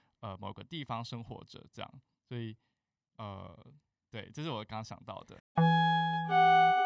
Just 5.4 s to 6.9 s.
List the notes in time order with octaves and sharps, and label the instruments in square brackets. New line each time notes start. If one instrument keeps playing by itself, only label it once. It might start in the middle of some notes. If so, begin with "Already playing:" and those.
[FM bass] E3 [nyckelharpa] G#5
[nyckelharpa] G4 F#5